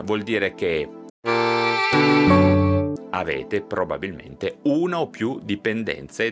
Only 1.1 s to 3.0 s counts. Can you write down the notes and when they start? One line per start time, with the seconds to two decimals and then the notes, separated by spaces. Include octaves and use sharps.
1.26 A#2 G4 A4
1.93 B2 D3
2.27 F#2 C#5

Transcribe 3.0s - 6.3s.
avete probabilmente una o più dipendenze